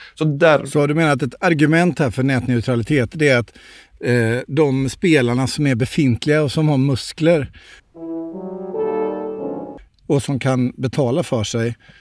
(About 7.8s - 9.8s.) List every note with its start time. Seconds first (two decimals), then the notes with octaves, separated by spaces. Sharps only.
7.96 E3 E4
8.32 F#3 G3
8.73 D#2 A#2 G3 A#3 A4
9.37 D2 G#2 B2 D#3 F3 C#4